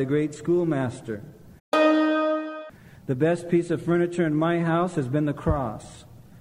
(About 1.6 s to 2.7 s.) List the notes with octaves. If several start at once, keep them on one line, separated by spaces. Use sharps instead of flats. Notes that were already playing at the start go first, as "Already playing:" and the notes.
D#4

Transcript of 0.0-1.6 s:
the great schoolmaster.